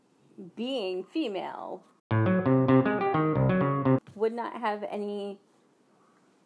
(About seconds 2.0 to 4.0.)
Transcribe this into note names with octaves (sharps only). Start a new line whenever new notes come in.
A2
F#3
C3
C3
G#3
G4
D#3
C2
F#3
C#3
C3